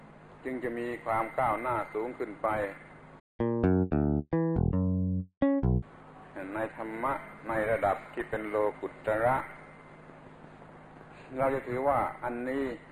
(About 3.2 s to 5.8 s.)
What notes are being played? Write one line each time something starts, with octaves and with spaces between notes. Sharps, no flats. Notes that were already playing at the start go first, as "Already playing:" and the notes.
A#2
F#2
D2
E3
E1
F#2
C#4
B1